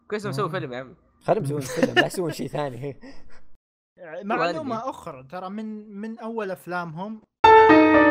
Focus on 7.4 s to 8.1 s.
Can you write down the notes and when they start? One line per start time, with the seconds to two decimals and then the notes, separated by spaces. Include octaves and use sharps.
7.44 A4 A5
7.69 D#4 D#5
7.94 D4 D5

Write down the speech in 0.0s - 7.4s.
كويس مسوي. فيلم يا عمي. خليهم يسوون فيلم لا يسوون شيء ثاني. معلومة أخرى ترى من من أول أفلامهم